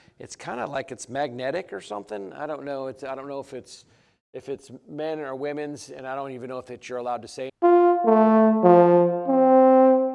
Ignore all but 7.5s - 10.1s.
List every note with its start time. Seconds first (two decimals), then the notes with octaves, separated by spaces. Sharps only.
7.63 F4
8.05 A3
8.64 F3
9.28 C4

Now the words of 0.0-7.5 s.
It's kind of like it's magnetic or something. I don't know. It's I don't know if it's if it's men or women's, and I don't even know if you're allowed to say